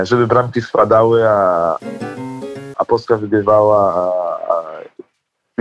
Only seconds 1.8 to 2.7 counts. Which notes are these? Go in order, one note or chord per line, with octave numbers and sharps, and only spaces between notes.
C#3 G#3 A#3 C#4
D3 B3 D4 G4
C3
C#4 G#4
C#3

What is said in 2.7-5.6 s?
a Polska wygrywała. A, a